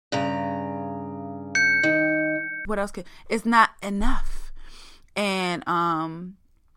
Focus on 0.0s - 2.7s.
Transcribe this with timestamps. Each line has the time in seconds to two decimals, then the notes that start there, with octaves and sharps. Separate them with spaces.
0.12 G2 C#3 A#5
1.55 G6 C#7
1.83 D#3